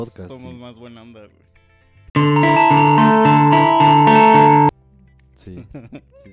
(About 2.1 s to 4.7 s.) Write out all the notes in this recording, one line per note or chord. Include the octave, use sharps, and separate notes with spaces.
D3 C6
A#5
E4
A#5
A5
D3
A#5
A3 C6
D3 A5
E4 A#5
D3 A5
A3 A#5
A5
A#5
D3 A5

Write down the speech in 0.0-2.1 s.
podcast", somos sí. más buena onda, güey.